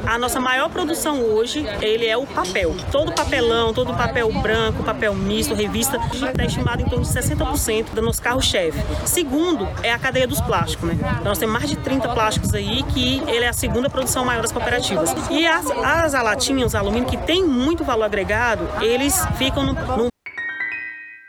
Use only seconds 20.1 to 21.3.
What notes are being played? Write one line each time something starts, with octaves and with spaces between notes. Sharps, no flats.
C#7
A#6
G6
B6
D#7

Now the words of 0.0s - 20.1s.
A nossa maior produção hoje, ele é o papel. Todo papelão, todo papel branco, papel misto, revista, está estimado em torno de 60% do nosso carro-chefe. Segundo, é a cadeia dos plásticos, né? Então, nós temos mais de 30 plásticos aí que ele é a segunda produção maior das cooperativas. E as, as latinhas, os alumínio, que tem muito valor agregado, eles ficam num, num